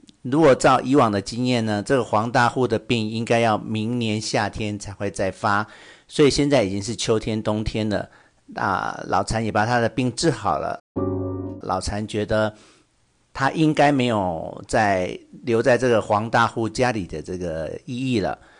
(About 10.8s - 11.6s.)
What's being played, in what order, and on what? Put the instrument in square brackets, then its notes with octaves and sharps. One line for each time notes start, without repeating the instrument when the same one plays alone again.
[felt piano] G1 C#4 F#4 G4 D6